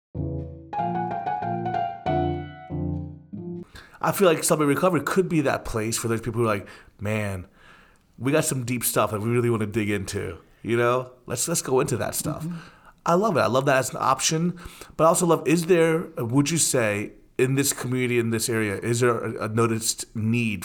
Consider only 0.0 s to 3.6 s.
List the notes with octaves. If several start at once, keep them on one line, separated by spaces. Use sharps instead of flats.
E2 C#3 E3
G#5
A#2 F3 F5 G5
F#5 G#5
F5 G5
F#5 G#5
A#2 F3 F5 G5
F#5
F5 G5
F2 D3 F3 E5 F#5
F2 D3 F3
G#2 F3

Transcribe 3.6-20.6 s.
I feel like Celebrate Recovery could be that place for those people who are like, man, we got some deep stuff that we really want to dig into. You know, let's let's go into that stuff. I love it. I love that as an option, but I also love. Is there? Would you say in this community in this area is there a, a noticed need